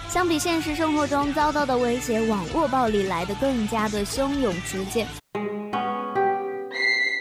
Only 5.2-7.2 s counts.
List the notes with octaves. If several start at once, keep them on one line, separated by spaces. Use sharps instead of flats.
G#3
B3 C#4
G4
B6 C7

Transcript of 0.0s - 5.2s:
相比现实生活中遭到的威胁，网络暴力来得更加的汹涌直接，